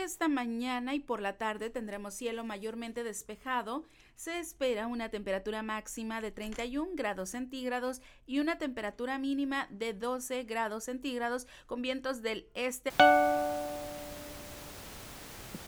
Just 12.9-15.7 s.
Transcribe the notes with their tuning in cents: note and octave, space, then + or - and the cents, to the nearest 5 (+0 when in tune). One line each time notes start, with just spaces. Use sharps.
D4 +0 F#5 +0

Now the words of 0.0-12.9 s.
esta mañana y por la tarde tendremos cielo mayormente despejado. Se espera una temperatura máxima de 31 grados centígrados y una temperatura mínima de 12 grados centígrados con vientos del este